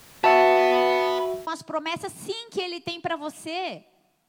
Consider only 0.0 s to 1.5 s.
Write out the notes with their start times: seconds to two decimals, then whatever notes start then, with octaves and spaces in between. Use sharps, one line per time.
0.24 F#4 B4 E5 F#5 A5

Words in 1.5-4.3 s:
as promessas, sim, que ele tem para você.